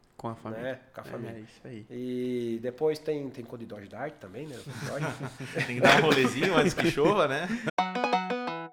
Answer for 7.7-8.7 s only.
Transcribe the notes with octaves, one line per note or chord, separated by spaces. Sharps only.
F#3 F#5
B3
G#5
F#3 F#5
B3
E3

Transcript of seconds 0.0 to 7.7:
Com a família. Né? Com a família. É isso aí. E depois tem, tem Codidor de Dart também, né? Tem que dar um rolezinho antes que chova, né?